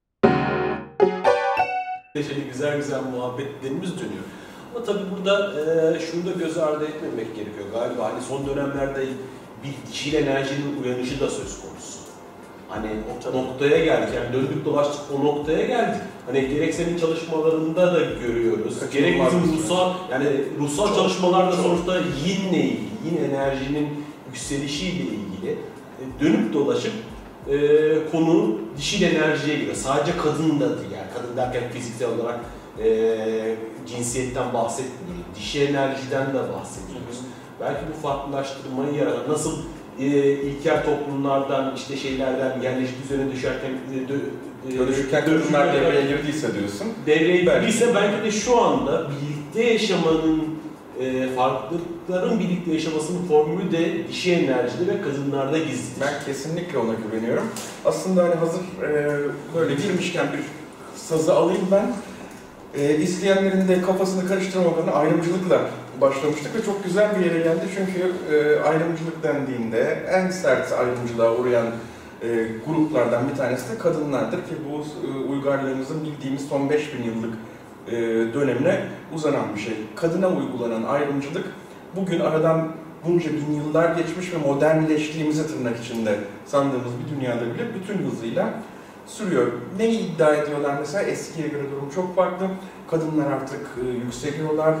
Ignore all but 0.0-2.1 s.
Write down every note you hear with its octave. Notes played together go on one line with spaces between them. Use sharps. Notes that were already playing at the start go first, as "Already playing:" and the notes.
D#2 C#3 F#3 G#3 F#4
F#3 G#4
B4 C#5 D5 G5 A5
F#5 E7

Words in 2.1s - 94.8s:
neşeli güzel güzel muhabbetlerimiz dönüyor. Ama tabii burada e, şunu da göz ardı etmemek gerekiyor galiba. Hani son dönemlerde bir dişil enerjinin uyanışı da söz konusu. Hani o noktaya geldik, yani döndük dolaştık o noktaya geldik. Hani gerek senin çalışmalarında da görüyoruz. Kaçınılmaz Gerek bizim süreç. ruhsal, yani ruhsal Çok, çalışmalarda çok. sonuçta yinle ilgili, yin enerjinin yükselişiyle ilgili dönüp dolaşıp e, konu dişil enerjiye giriyor. Sadece kadın da değil yani kadın derken fiziksel olarak e, cinsiyetten bahsetmiyoruz. Dişi enerjiden de bahsediyoruz. Belki bu farklılaştırmayı yaratan nasıl e, ilkel toplumlardan işte şeylerden yerleşik düzene düşerken e, e, Dönüşürken kadınlar devreye girdiyse diyorsun. devreye girdiyse belki de şu anda birlikte yaşamanın e, farklılıkların birlikte yaşamasının formülü de dişi enerjide ve kadınlarda gizlidir. Ben kesinlikle ona güveniyorum. Aslında hani hazır e, böyle girmişken bir sazı alayım ben. E, izleyenlerin de kafasını karıştırmalarını ayrımcılıkla başlamıştık ve çok güzel bir yere geldi. Çünkü e, ayrımcılık dendiğinde en sert ayrımcılığa uğrayan e, gruplardan bir tanesi de kadınlardır ki bu e, uygarlığımızın bildiğimiz son 5000 yıllık e, dönemine uzanan bir şey. Kadına uygulanan ayrımcılık bugün aradan bunca bin yıllar geçmiş ve modernleştiğimizi tırnak içinde sandığımız bir dünyada bile bütün hızıyla sürüyor. Neyi iddia ediyorlar mesela? Eskiye göre durum çok farklı. Kadınlar artık e, yükseliyorlar,